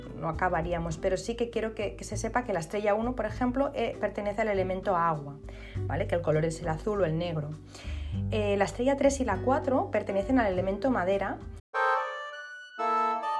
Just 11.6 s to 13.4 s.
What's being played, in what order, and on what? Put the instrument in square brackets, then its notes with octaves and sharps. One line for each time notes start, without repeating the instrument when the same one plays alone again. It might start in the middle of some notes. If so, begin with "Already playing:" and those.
[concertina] A4 A#4 C5 C#5 D#5 G5
D5
F#6
A#3 E4 A4 E6
D5 D#5 A5